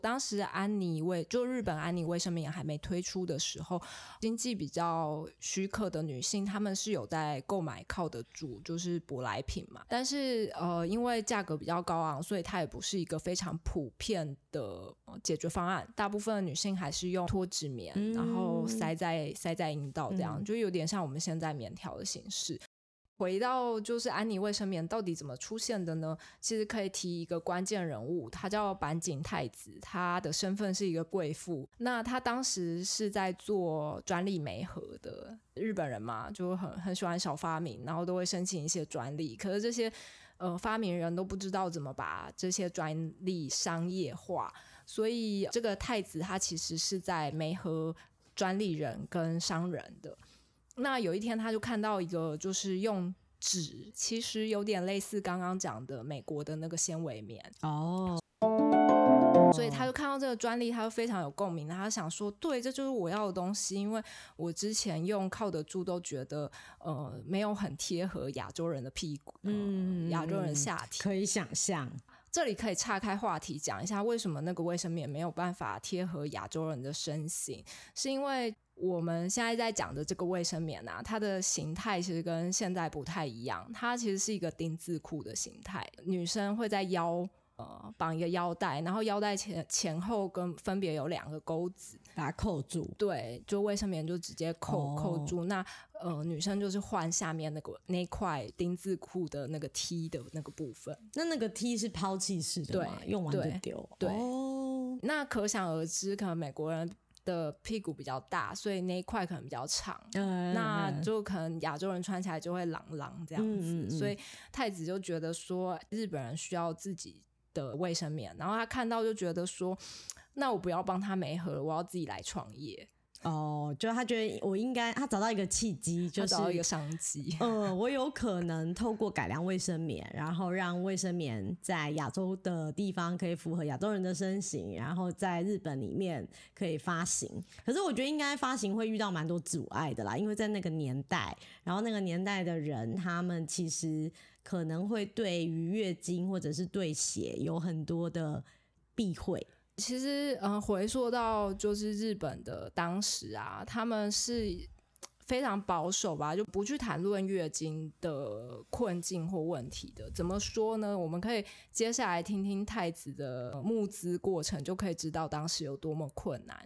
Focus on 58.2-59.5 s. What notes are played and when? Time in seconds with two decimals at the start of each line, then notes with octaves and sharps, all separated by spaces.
58.42 A3
58.58 D4
58.72 F#5
58.89 C5
59.06 C3
59.21 F4
59.34 F3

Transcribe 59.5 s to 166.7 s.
所以他就看到这个专利，他就非常有共鸣，他想说，对，这就是我要的东西，因为我之前用靠得住都觉得呃没有很贴合亚洲人的屁股，嗯，亚洲人下体可以想象，这里可以岔开话题讲一下，为什么那个卫生棉没有办法贴合亚洲人的身形，是因为。我们现在在讲的这个卫生棉啊，它的形态其实跟现在不太一样。它其实是一个丁字裤的形态，女生会在腰呃绑一个腰带，然后腰带前前后跟分别有两个钩子，把它扣住。对，就卫生棉就直接扣、哦、扣住。那 呃女生就是换下面那个那块丁字裤的那个 T 的那个部分。那那个 T 是抛弃式的吗？用完就丢。对，哦、那可想而知，可能美国人。的屁股比较大，所以那一块可能比较长，嗯、那就可能亚洲人穿起来就会朗朗这样子，嗯嗯嗯，所以太子就觉得说日本人需要自己的卫生棉，然后他看到就觉得说，那我不要帮他没合，我要自己来创业。哦，就他觉得我应该，他找到一个契机，就是找到一个商机。呃，我有可能透过改良卫生棉，然后让卫生棉在亚洲的地方可以符合亚洲人的身形，然后在日本里面可以发行。可是我觉得应该发行会遇到蛮多阻碍的啦，因为在那个年代，然后那个年代的人，他们其实可能会对于月经或者是对血有很多的避讳。其实，嗯、呃，回溯到就是日本的当时啊，他们是非常保守吧，就不去谈论月经的困境或问题的。怎么说呢？我们可以接下来听听太子的募资过程，就可以知道当时有多么困难。